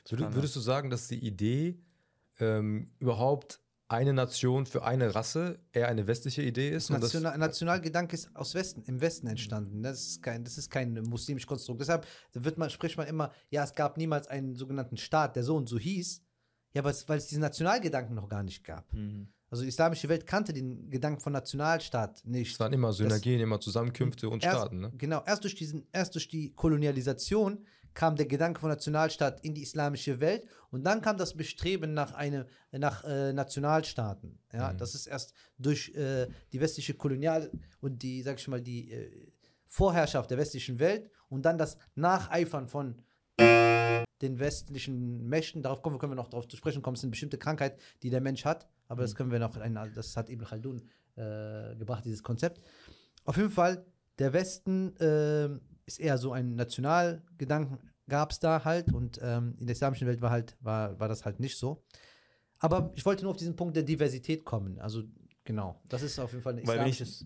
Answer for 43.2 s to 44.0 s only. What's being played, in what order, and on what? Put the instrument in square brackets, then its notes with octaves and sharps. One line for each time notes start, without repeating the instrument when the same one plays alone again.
[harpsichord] A#2 [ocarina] F4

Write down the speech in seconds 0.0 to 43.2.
Würdest, würdest du sagen, dass die Idee ähm, überhaupt eine Nation für eine Rasse eher eine westliche Idee ist? Und das- National, Nationalgedanke ist aus Westen, im Westen entstanden. Das ist kein, das ist kein muslimisch Konstrukt. Deshalb wird man, spricht man immer, ja, es gab niemals einen sogenannten Staat, der so und so hieß. Ja, aber es, weil es diesen Nationalgedanken noch gar nicht gab. Mhm. Also die islamische Welt kannte den Gedanken von Nationalstaat nicht. Es waren immer Synergien, immer Zusammenkünfte und erst, Staaten. Ne? Genau, erst durch, diesen, erst durch die Kolonialisation kam der Gedanke von Nationalstaat in die islamische Welt und dann kam das Bestreben nach, eine, nach äh, Nationalstaaten. Ja, Das ist erst durch äh, die westliche Kolonial- und die, sag ich mal, die äh, Vorherrschaft der westlichen Welt und dann das Nacheifern von